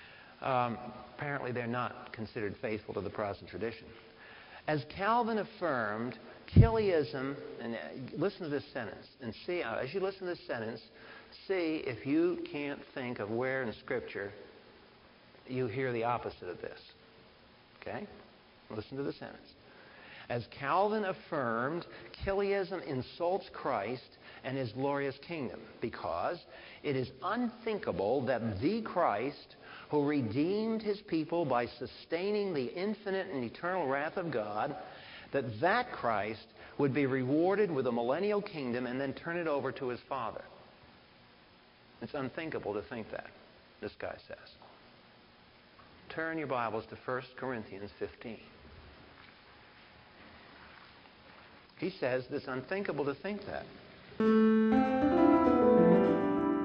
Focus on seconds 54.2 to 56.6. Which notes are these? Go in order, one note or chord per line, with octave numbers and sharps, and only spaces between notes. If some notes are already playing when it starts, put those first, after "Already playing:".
Already playing: A3
C4
D4
F4
E4
E4
B3
A3
F3
G3
D4
D4
E4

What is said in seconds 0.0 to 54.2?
um, apparently they're not considered faithful to the Protestant tradition. As Calvin affirmed, Chiliasm, and uh, listen to this sentence, and see, uh, as you listen to this sentence, see if you can't think of where in Scripture you hear the opposite of this. Okay? Listen to the sentence. As Calvin affirmed, Chiliasm insults Christ and his glorious kingdom because it is unthinkable that the Christ who redeemed his people by sustaining the infinite and eternal wrath of God, that that Christ would be rewarded with a millennial kingdom and then turn it over to his Father. It's unthinkable to think that, this guy says. Turn your Bibles to 1 Corinthians 15. He says it's unthinkable to think that.